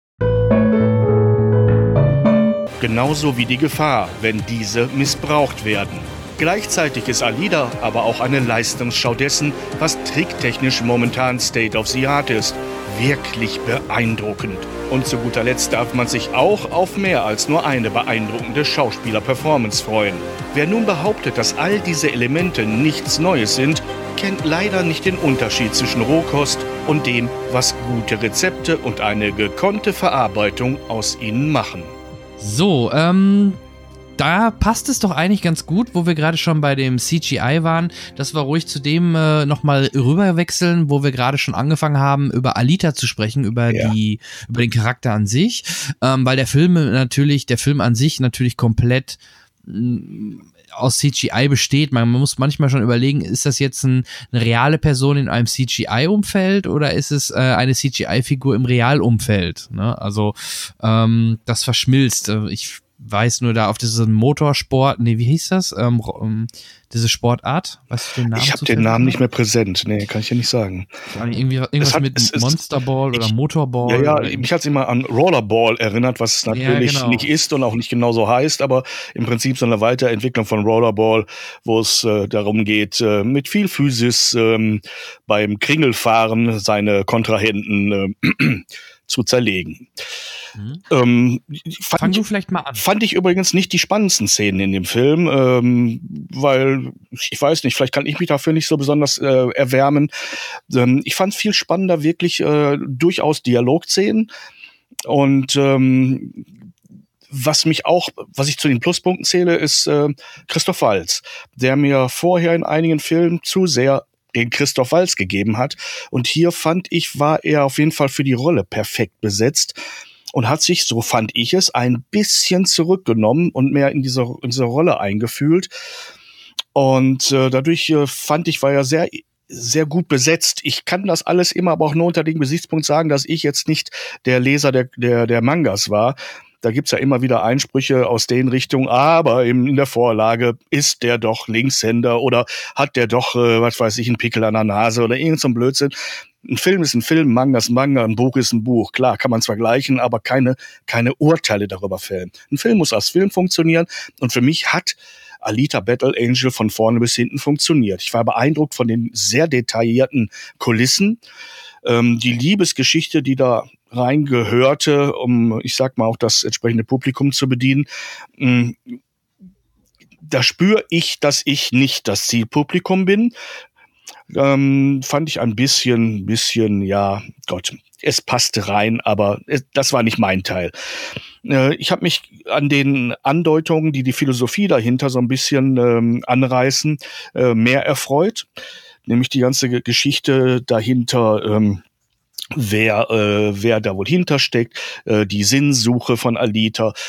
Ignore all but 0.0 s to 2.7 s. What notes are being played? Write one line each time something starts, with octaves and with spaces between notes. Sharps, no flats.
A1 B4
A3 C#5
A4
A2 B4
G#4
A2 A4
A2
B4
A1
C#3 D5
A3 D5